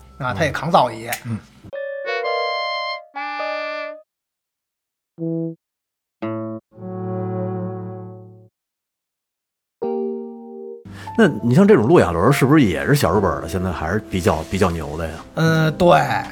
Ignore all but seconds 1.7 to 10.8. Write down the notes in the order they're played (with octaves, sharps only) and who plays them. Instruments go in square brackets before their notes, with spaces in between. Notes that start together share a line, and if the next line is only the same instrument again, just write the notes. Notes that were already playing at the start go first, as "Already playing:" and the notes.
[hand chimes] C#5 D5 A6
[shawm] F#4 [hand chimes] A#4 B4 F5
[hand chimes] D5 D#5 F5 [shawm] C6
[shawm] D4 [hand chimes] G#5
[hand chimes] D5 D#5 D#6
[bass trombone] E3
[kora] A2
[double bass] A2 F#3
[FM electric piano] A#3 G4 A#4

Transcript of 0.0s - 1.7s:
啊，它也抗造一些。嗯